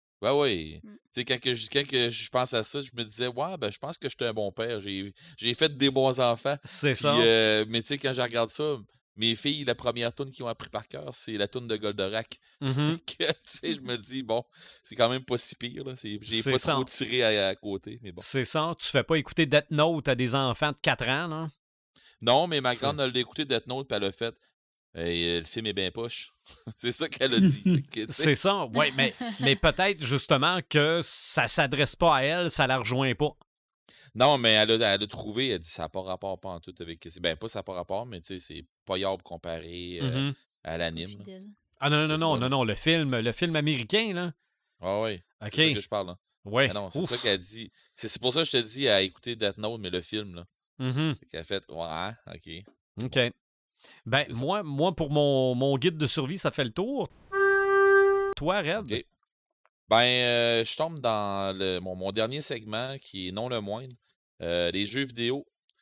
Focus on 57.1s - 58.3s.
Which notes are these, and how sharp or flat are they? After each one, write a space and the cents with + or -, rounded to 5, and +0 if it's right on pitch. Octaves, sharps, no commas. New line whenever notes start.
G4 +5